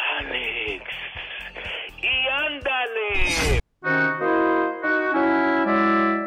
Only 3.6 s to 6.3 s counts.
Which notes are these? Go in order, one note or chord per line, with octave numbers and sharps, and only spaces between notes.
C3 D#3 C#4 D#4 F#4
A#3 E4 F#4 C5 D#5
D#4 F#4
F#3 C#4 E4
F#3 G#3 E4 D5 E5